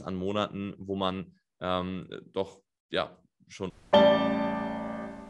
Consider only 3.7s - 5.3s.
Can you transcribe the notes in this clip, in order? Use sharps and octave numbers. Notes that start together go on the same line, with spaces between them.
A1 G3 D5 A5 G7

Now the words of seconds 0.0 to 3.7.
an Monaten, wo man ähm, doch ja schon